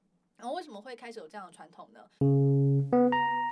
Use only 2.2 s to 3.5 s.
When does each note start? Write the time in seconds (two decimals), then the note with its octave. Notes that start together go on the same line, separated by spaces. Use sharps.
2.21 C#3
2.93 B3
3.12 A#5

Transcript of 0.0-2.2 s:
然后为什么会开始有这样的传统呢？